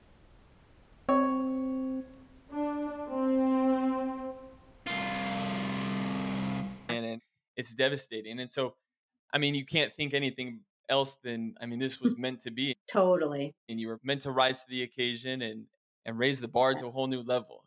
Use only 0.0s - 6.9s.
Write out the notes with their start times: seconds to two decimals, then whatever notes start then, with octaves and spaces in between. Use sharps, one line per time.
1.09 C4 C#5
2.52 D4
3.10 C4
4.87 C2 F4